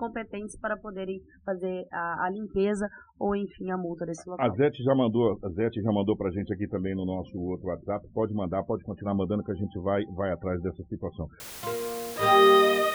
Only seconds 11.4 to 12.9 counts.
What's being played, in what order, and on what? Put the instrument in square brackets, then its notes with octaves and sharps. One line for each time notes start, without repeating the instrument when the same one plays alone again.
[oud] A#3 F4
[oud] G3 A#3 G4 [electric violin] D#5